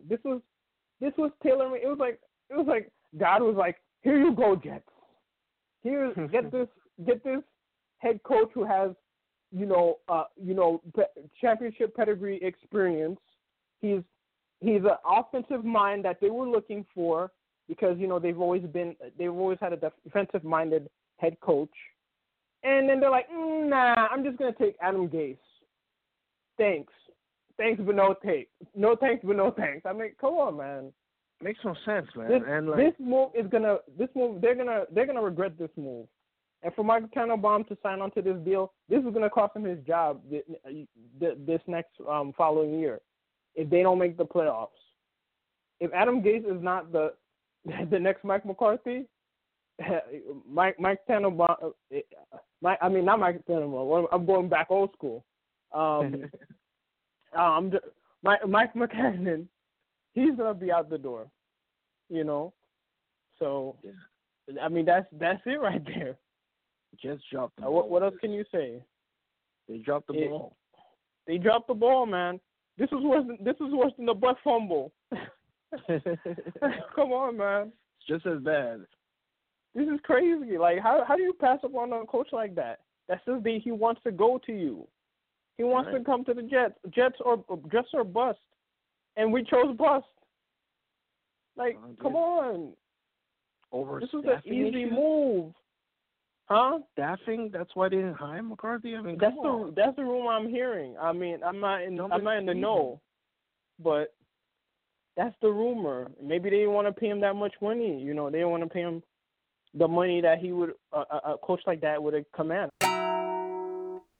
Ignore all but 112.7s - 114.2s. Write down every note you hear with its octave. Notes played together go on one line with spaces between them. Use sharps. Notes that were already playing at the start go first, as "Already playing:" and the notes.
F#3 E4 F#5 A#5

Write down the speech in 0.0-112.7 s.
This was this was Taylor. It was like it was like God was like, here you go, Jets. Here, get this get this head coach who has, you know, uh, you know, championship pedigree experience. He's he's an offensive mind that they were looking for because you know they've always been they've always had a defensive minded head coach. And then they're like, mm, nah, I'm just gonna take Adam Gase. Thanks, thanks, but no thanks. No thanks, but no thanks. I mean, come on, man. Makes no sense, man. This, and like, this move is gonna this move they're gonna they're gonna regret this move. And for Michael Tannenbaum to sign on to this deal, this is going to cost him his job this next um, following year if they don't make the playoffs. If Adam Gase is not the the next Mike McCarthy, Mike Mike Tannenbaum, Mike, I mean not Mike Tannenbaum. I'm going back old school. Um, um, Mike Mike he's gonna be out the door. You know, so I mean that's that's it right there. Just dropped the ball. What, what else can you say? They dropped the it, ball. They dropped the ball, man. This is worse. Than, this is worse than the butt fumble. Come on, man. It's just as bad. This is crazy. Like, how how do you pass up on a coach like that? That says that he wants to go to you. He wants right. to come to the Jets, Jets or Jets or bust, and we chose bust. Like, come on. Over this was an easy move. Huh? Staffing? That's why they didn't hire McCarthy. I mean, That's the on. that's the rumor I'm hearing. I mean, I'm not in Don't I'm not in the know, but that's the rumor. Maybe they didn't want to pay him that much money. You know, they didn't want to pay him the money that he would a, a a coach like that would command.